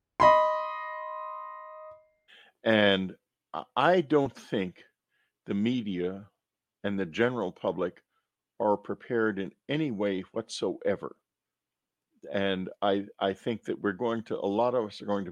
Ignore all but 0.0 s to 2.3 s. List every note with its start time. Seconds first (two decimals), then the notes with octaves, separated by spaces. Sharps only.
0.20 D#5 B5 C6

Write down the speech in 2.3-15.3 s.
And I don't think the media and the general public are prepared in any way whatsoever and I I think that we're going to a lot of us are going to